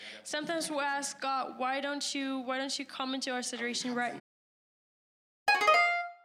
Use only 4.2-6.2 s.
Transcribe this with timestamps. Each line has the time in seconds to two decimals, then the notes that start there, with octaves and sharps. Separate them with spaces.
5.48 G#5
5.54 F#4
5.61 G#4
5.67 D#5
5.74 F5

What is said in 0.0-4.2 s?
Sometimes we ask God, why don't you why don't you come into our situation right